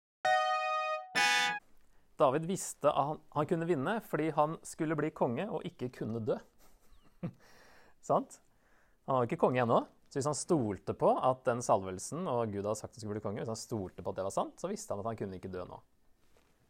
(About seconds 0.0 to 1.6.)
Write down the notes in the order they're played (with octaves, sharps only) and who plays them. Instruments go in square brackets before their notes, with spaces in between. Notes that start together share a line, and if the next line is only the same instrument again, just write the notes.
[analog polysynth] D#5 [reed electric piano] F#5
[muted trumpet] B3 [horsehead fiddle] G#5 [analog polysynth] A6